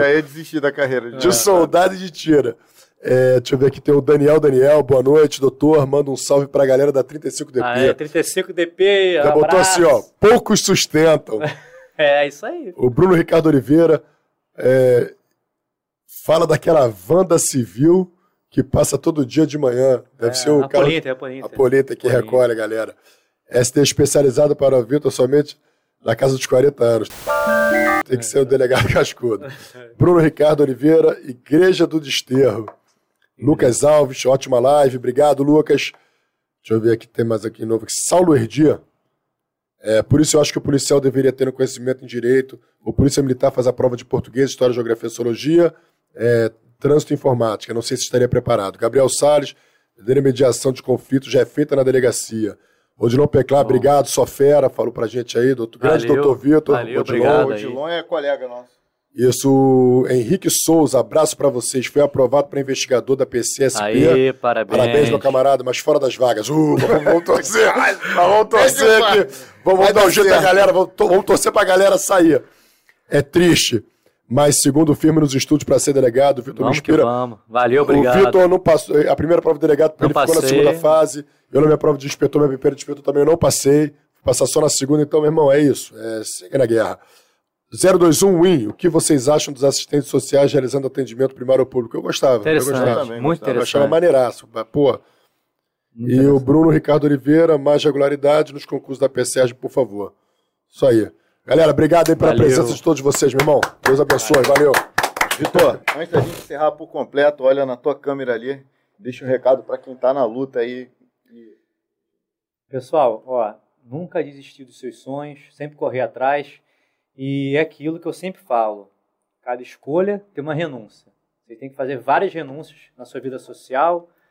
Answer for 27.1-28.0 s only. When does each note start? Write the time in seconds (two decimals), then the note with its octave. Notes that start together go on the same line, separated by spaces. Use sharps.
27.27 C5 D5 E5 A5 D6 F6
27.47 A3 D5 G6
27.71 D#4 F4 F#5 B6 C7
27.86 G5 D6 D#6 A6 A#6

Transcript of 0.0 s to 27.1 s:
E aí desistir da carreira. De, de soldado e de tira. É, deixa eu ver aqui, tem o Daniel Daniel, boa noite, doutor. Manda um salve pra galera da 35DP. Ah, é, 35DP, Já botou assim, ó, poucos sustentam. é, isso aí. O Bruno Ricardo Oliveira é, fala daquela Wanda Civil que passa todo dia de manhã. Deve é, ser o a carro, Polita, é a Polita. A Polita que Polita. recolhe galera. ST especializado para o Vitor somente na casa dos 40 anos.